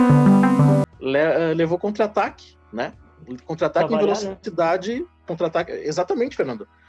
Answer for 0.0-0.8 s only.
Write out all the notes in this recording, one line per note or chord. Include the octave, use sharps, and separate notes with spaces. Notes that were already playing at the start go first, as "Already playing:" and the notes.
Already playing: B3 C4
D3
G3
C4
D3
G3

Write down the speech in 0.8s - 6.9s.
le eh, levou contra-ataque, né? Contra-ataque em né? velocidade. Né? Contra-ataque. Exatamente, Fernando.